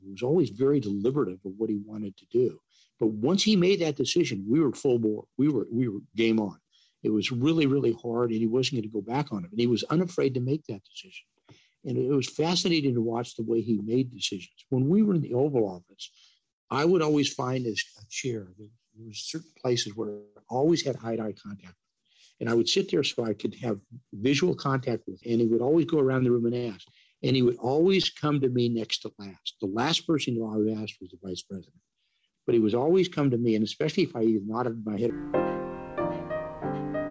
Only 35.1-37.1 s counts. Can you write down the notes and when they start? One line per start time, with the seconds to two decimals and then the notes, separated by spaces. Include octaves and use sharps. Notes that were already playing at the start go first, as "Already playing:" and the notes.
Already playing: D3 F3
35.34 D#3 G3 C4 F4 C5
35.98 F2 D#3 A#3 F4 D5
36.30 D#5
36.62 D3 G3 C4
36.94 D#5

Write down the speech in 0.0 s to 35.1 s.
He was always very deliberative of what he wanted to do. But once he made that decision, we were full bore. We were we were game on. It was really, really hard, and he wasn't going to go back on it. And he was unafraid to make that decision. And it was fascinating to watch the way he made decisions. When we were in the Oval Office, I would always find a chair there were certain places where I always had eye-to-eye contact. And I would sit there so I could have visual contact with him. And he would always go around the room and ask. And he would always come to me next to last. The last person who I would ask was the vice president. But he was always come to me, and especially if I either nodded my head